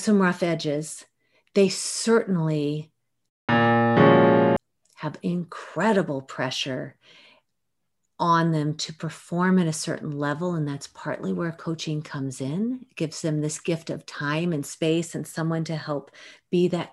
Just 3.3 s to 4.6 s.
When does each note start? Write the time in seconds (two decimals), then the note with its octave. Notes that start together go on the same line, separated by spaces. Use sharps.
3.49 A#2
3.97 F3 G#3 C#4 F#4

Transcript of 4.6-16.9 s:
have incredible pressure on them to perform at a certain level. And that's partly where coaching comes in. It gives them this gift of time and space and someone to help be that